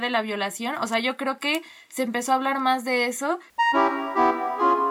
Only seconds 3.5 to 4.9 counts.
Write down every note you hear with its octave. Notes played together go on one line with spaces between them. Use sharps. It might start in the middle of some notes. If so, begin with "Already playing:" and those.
A#5
C#4 E4 G4
B3 E4 G4
C#4 F4 G#4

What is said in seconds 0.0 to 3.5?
de la violación, o sea, yo creo que se empezó a hablar más de eso